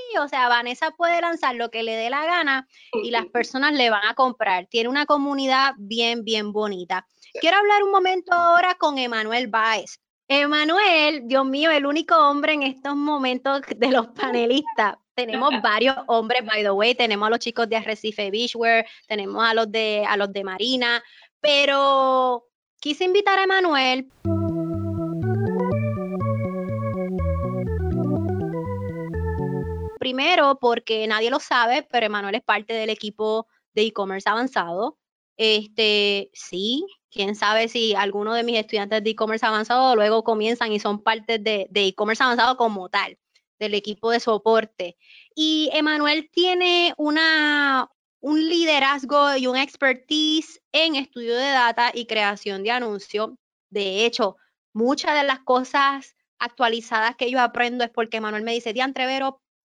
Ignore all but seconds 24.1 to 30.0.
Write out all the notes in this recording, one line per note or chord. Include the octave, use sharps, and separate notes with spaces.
G2 E4
E3
G2
E3
A2 F#4
G4
F#3 A4
B4
A2 D5
F#3
A2 C#5
F#3
A2
F#3
E2 C#5
B2 F#3
E2 A4
F#4
B2 F#3 E4
D4
G2 E4
F#4
E3 G4
B4
G2
E3
E2 A4
C#3 F#3
E2